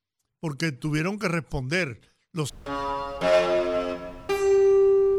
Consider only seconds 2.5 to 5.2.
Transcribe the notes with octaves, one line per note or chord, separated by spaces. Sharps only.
C#3
F2
G4